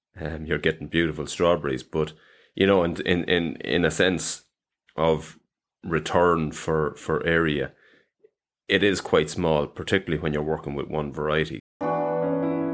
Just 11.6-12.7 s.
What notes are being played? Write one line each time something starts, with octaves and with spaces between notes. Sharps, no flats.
E3 B3 D4 F#4
C#4
E4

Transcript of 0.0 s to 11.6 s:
um, you're getting beautiful strawberries. But, you know, in, in, in, in a sense of return for, for area, it is quite small, particularly when you're working with one variety.